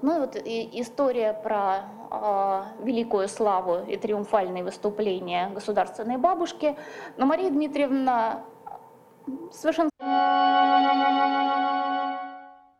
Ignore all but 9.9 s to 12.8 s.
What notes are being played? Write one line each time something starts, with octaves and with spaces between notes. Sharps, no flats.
C#4 F#5